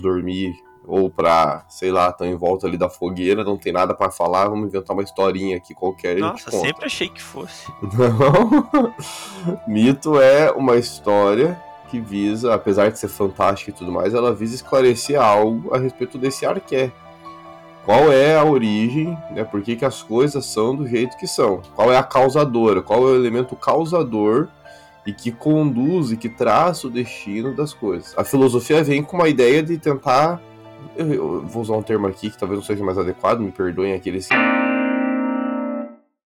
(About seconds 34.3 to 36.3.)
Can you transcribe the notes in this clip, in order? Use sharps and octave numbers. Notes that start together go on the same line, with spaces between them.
A#3 C4 D4 D#4 F4 G4